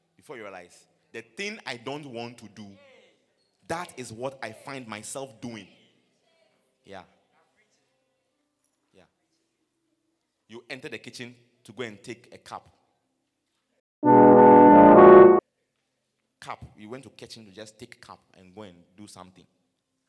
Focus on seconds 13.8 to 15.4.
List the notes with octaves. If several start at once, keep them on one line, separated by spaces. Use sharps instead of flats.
B2 G#3 D4
D4
A#2 F3 G#3
F#4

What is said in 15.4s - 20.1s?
cup. We went to kitchen to just take cup and go and do something.